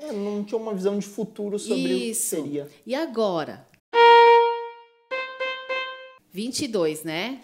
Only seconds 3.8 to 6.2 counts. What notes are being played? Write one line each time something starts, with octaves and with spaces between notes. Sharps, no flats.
A#4
C5
C5
C5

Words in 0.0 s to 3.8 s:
É, não tinha uma visão de futuro sobre isso. o que seria. E agora?